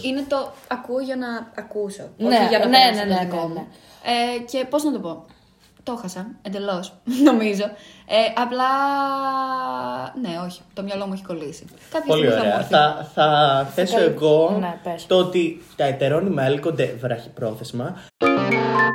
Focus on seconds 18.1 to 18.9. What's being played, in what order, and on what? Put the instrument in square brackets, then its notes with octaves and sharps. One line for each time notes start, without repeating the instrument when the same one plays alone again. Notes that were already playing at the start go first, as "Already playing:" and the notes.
[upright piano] C#4 [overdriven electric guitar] F4 [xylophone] A#4 D#6 D7
[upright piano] C3 [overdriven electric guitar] G3
[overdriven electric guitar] A#3 A4 [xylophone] C#7 D7
[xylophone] C6 A6